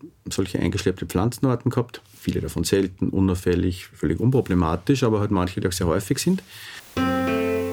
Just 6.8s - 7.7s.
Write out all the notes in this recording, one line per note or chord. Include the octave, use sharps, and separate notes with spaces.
F#2 C4
A3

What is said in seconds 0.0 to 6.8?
solche eingeschleppte Pflanzenarten gehabt. Viele davon selten, unauffällig, völlig unproblematisch, aber halt manche, die auch sehr häufig sind